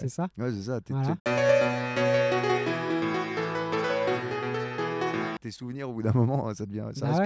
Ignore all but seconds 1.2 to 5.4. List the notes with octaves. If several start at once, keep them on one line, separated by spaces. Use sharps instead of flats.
B2 D5
C#5
D5
B2
B2 C#5
C#5
B2 F#4
G#4
F#4
E3 E4
E4
A2
F#4
E3 A4
B4
A2 A4
B4
C#5
B2 F#4
G#4
B2
A4
E3 G#4
F#4
A2